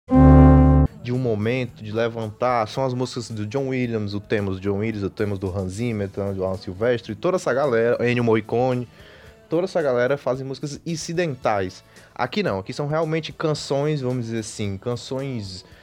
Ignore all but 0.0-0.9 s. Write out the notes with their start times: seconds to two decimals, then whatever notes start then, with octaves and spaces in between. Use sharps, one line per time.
0.11 D2 C4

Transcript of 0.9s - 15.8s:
de um momento, de levantar. São as músicas do John Williams, o temas do John Williams, o temas do Hans Zimmer, do Alan Silvestre, toda essa galera, Ennio Morricone toda essa galera fazem músicas incidentais. Aqui não, aqui são realmente canções, vamos dizer assim, canções